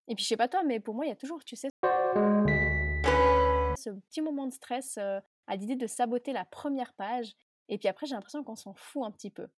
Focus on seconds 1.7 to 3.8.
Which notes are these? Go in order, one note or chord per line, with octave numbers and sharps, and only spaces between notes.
F#4 C5 D5
G#3
D2 B6
D3 C#4 B4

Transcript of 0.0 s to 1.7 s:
Et puis je sais pas toi, mais pour moi, il y a toujours, tu sais,